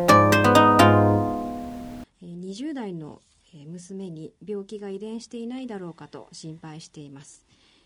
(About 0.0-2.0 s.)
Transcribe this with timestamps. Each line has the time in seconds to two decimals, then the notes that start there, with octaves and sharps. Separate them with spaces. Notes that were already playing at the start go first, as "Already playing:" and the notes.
Already playing: F3
0.08 G#2 D5
0.32 C5
0.44 B3
0.55 D#4
0.79 G#2 F4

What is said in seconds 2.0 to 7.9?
えー、20代の 娘に病気が遺伝していないだろうかと心配しています。